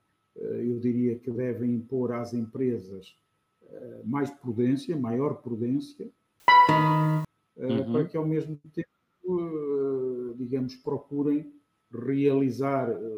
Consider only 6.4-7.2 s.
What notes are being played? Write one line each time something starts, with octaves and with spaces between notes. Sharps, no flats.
B5
D#3